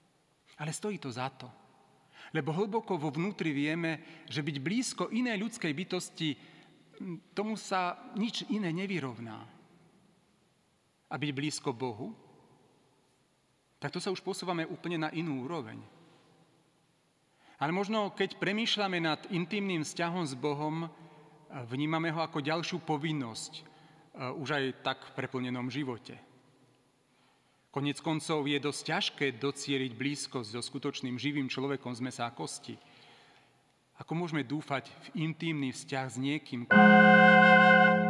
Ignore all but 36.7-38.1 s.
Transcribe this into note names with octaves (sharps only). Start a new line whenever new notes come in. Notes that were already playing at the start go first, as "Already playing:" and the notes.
G#2 F3 G#3 C5 F#5